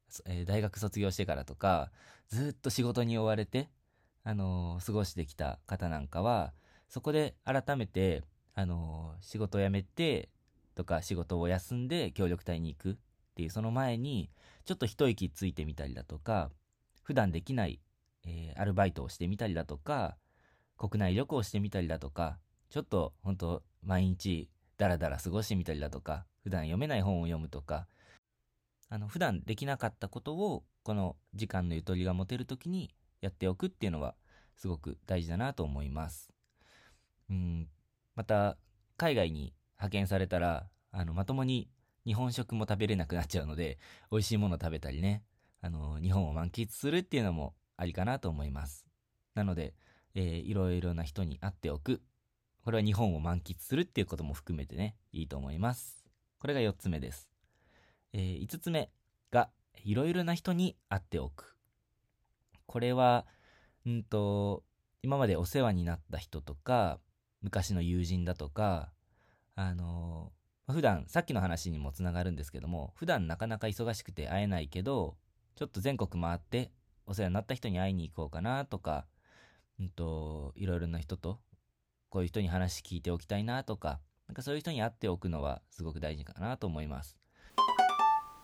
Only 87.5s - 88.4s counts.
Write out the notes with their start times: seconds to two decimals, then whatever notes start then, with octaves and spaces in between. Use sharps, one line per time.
87.58 C6
87.68 B5
87.79 F#5
87.89 D6
87.99 A5